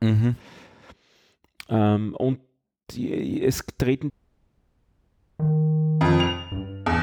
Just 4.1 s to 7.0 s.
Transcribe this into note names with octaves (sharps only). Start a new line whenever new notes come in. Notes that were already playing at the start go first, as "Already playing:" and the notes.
D#3
F2
F7
G2
E2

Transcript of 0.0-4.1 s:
Mhm. Ähm, und die, es treten